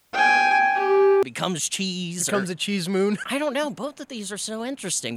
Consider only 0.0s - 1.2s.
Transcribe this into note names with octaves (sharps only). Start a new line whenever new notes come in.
G5 G#5
G4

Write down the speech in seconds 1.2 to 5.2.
becomes cheese? or- Comes a cheese moon. I don't know. Both of these are so interesting.